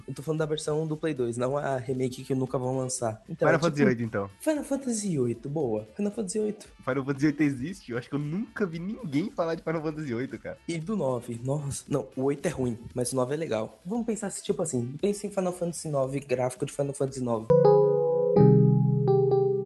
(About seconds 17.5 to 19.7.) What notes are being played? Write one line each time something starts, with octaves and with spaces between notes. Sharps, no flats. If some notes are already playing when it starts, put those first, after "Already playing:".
Already playing: D3 F3 B4 C5
G#4
C3 D#3 G3 G#4
G4
G4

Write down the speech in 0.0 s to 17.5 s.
Eu tô falando da versão do Play 2, não a remake que nunca vão lançar. Então, Final é Fantasy tipo, VIII, então. Final Fantasy VIII, boa. Final Fantasy VIII. Final Fantasy VIII existe? Eu acho que eu nunca vi ninguém falar de Final Fantasy VIII, cara. E do 9, nossa. Não, o 8 é ruim, mas o 9 é legal. Vamos pensar assim, tipo assim, pense em Final Fantasy 9, gráfico de Final Fantasy 9.